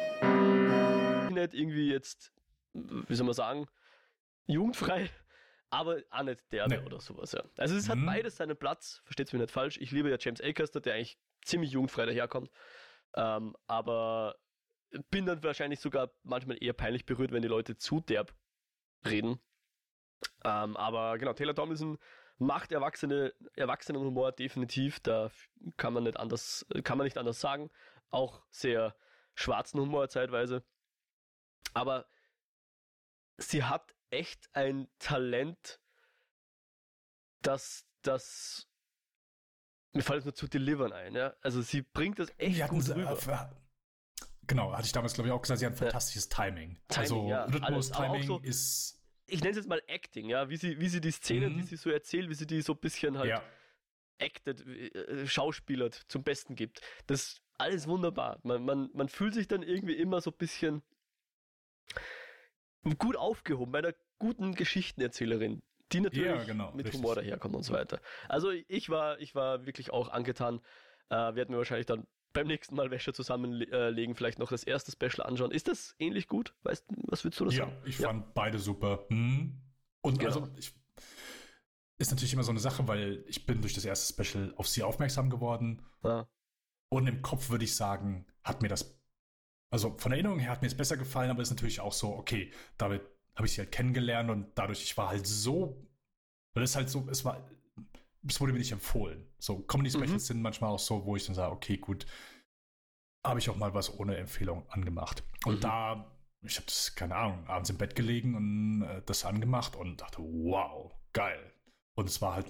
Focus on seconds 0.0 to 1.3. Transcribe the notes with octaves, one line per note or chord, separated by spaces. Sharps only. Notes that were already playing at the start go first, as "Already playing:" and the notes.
Already playing: D#5
C3 G3 B3
C3 G3 B3 D#5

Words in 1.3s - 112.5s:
nicht irgendwie jetzt, wie soll man sagen, jugendfrei, aber auch nicht derbe nee. oder sowas, ja. Also es mhm. hat beides seinen Platz, versteht's mir nicht falsch. Ich liebe ja James Acaster, der eigentlich ziemlich jugendfrei daherkommt. Ähm, aber bin dann wahrscheinlich sogar manchmal eher peinlich berührt, wenn die Leute zu derb reden. Ähm, aber genau, Taylor Tomlinson macht erwachsene, Erwachsenenhumor definitiv. Da kann man nicht anders, kann man nicht anders sagen. Auch sehr schwarzen Humor zeitweise. Aber sie hat echt ein Talent, dass das mir fällt es nur zu delivern ein, ja. Also sie bringt das echt gut rüber. Genau, hatte ich damals, glaube ich, auch gesagt, sie hat ein fantastisches Timing. Timing also ja, Rhythmus, Timing so, ist. Ich nenne es jetzt mal Acting, ja, wie sie, wie sie die Szenen, mhm. die sie so erzählt, wie sie die so ein bisschen halt ja. acted, äh, schauspielert, zum Besten gibt. Das ist alles wunderbar. Man, man, man fühlt sich dann irgendwie immer so ein bisschen gut aufgehoben bei einer guten Geschichtenerzählerin, die natürlich ja, genau, mit richtig. Humor daherkommt und so weiter. Also ich war, ich war wirklich auch angetan. Äh, werden wir wahrscheinlich dann beim nächsten Mal Wäsche zusammenlegen, vielleicht noch das erste Special anschauen. Ist das ähnlich gut? Weißt was würdest du das ja, sagen? Ich ja, ich fand beide super. Hm. Und genau. also, ich, ist natürlich immer so eine Sache, weil ich bin durch das erste Special auf sie aufmerksam geworden. Ja. Und im Kopf würde ich sagen, hat mir das, also von Erinnerung her hat mir es besser gefallen, aber ist natürlich auch so, okay, damit habe ich sie halt kennengelernt und dadurch, ich war halt so, weil es halt so, es war, es wurde mir nicht empfohlen. So Comedy Specials mhm. sind manchmal auch so, wo ich dann sage, okay, gut, habe ich auch mal was ohne Empfehlung angemacht. Und mhm. da, ich habe das, keine Ahnung, abends im Bett gelegen und äh, das angemacht und dachte, wow, geil. Und es war halt